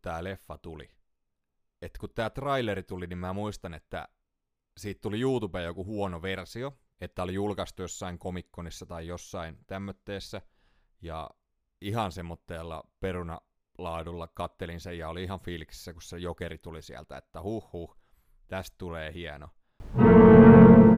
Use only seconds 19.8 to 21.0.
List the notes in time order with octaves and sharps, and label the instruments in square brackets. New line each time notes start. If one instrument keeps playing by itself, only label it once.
[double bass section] F#1 A2 F3 A3 A#3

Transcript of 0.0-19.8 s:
tää leffa tuli. Et kun tää traileri tuli, niin mä muistan, että siitä tuli YouTubeen joku huono versio, että oli julkaistu jossain komikkonissa tai jossain tämmötteessä, ja ihan semmoitteella perunalaadulla kattelin sen ja oli ihan fiiliksissä, kun se jokeri tuli sieltä, että huh huh, tästä tulee hieno.